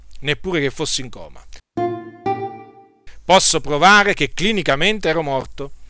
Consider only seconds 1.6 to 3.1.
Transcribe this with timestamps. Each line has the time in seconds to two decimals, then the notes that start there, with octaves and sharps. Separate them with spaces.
1.77 F4
2.26 G4